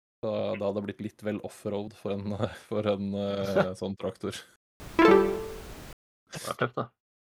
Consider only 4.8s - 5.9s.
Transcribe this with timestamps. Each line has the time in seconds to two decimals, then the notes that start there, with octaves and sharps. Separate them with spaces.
4.99 E4
5.02 F4
5.05 A4
5.08 G3
5.11 G4